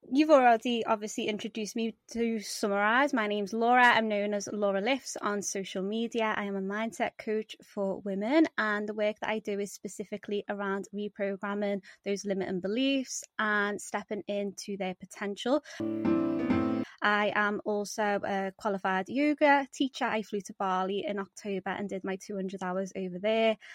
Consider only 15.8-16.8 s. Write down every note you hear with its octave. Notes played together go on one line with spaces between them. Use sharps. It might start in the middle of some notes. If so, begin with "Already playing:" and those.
Already playing: A2 D4 E4
E3 C4 D4
B3
A2 C4